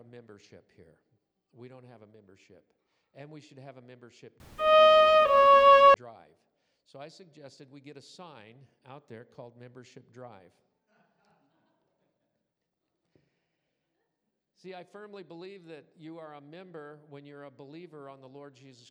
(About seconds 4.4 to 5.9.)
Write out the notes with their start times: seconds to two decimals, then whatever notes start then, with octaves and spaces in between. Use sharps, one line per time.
4.63 D#5
5.29 C#5